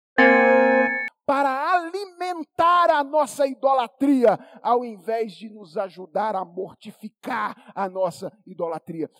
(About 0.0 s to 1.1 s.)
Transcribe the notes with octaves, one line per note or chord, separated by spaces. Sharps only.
A#3 C4 C5 G#5 A6 C#7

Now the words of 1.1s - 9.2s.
para alimentar a nossa idolatria, ao invés de nos ajudar a mortificar a nossa idolatria.